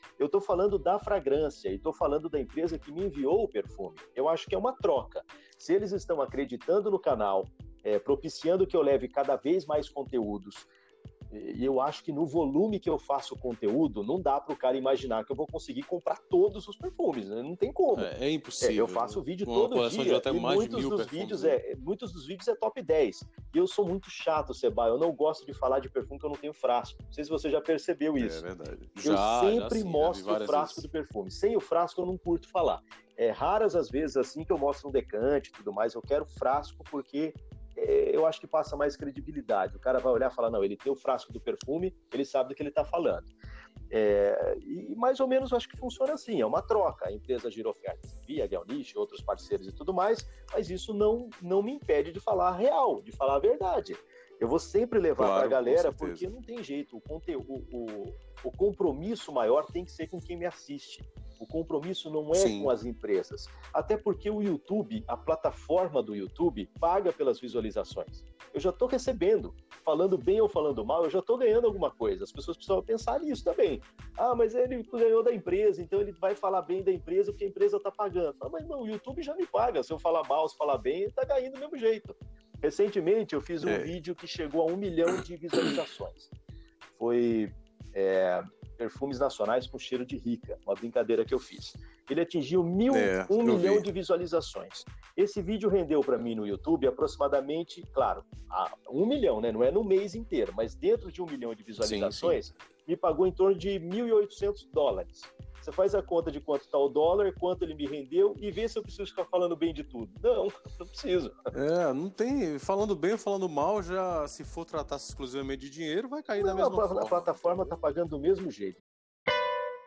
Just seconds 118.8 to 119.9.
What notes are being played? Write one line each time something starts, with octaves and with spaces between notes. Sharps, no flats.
B4 C5 D5 B5